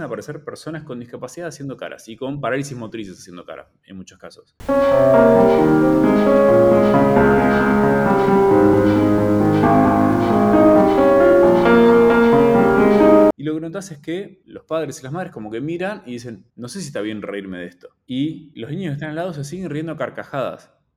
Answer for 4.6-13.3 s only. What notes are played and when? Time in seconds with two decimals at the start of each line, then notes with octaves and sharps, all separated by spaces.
4.69 C#4
4.91 C3
5.14 A#3
5.36 G3
5.58 D#3
5.82 C4
6.04 G#3
6.26 C#4
6.48 A#2
6.71 G#3
6.94 C#3
7.16 C#2
7.38 G#3
7.61 G#3
7.83 C#3
8.06 G3
8.28 G3
8.51 G#2
8.73 G#2
8.96 G#3
9.18 G#2
9.40 D#3
9.63 G#1
9.85 G#1
10.08 A#2
10.30 G#3
10.53 D#4
10.75 G3
10.98 C#4
11.20 F4
11.43 A#1
11.65 A#3
11.88 A#3
12.10 A#3
12.33 C#3
12.55 G3
12.78 G#3
13.00 D#4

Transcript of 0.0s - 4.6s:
a aparecer personas con discapacidad haciendo caras y con parálisis motrices haciendo caras, en muchos casos.